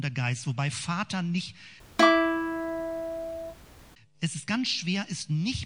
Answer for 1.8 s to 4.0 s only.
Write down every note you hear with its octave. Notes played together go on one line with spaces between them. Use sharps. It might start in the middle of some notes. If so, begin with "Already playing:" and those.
E4 D6